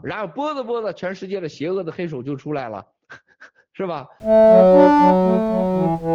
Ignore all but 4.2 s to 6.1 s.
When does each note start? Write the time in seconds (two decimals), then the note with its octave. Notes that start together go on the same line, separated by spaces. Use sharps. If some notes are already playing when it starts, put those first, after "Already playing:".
4.24 A3
4.49 F#3
4.73 D4
4.99 F#3
5.24 A3
5.49 F#3
5.73 E3
5.98 E3